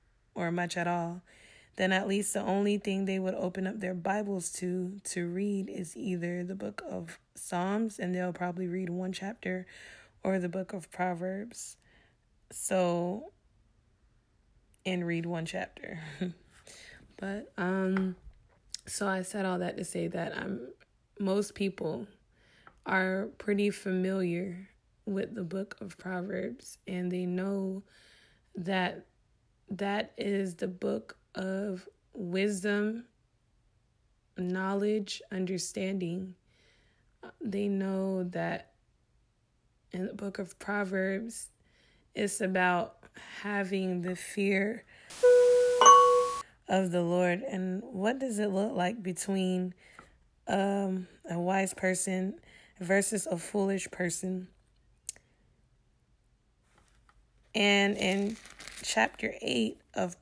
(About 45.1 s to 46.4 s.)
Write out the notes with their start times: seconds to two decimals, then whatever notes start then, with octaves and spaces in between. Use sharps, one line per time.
45.23 B4
45.81 C6 C#6